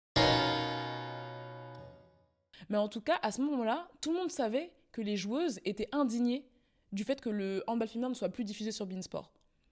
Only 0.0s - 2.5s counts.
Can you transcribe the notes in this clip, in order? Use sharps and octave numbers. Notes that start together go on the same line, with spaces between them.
B2 C#4 D#4 F4 A#4